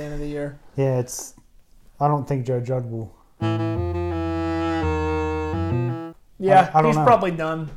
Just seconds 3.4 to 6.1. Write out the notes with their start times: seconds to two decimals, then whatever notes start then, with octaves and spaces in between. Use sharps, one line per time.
3.42 A2 E3
3.58 E3
3.76 F2 F3
3.94 F3
4.12 E3
4.82 E2 D#3
5.53 F#2 E3
5.71 B2 F3
5.89 E3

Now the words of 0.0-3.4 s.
the end of the year. Yeah, it's I don't think Joe Judge will.